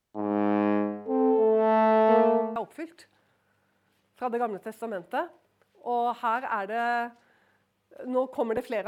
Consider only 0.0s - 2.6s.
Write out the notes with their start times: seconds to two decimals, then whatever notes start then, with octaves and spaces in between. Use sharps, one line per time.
0.16 G#2
1.08 C4 A4
1.39 A3
2.09 A#3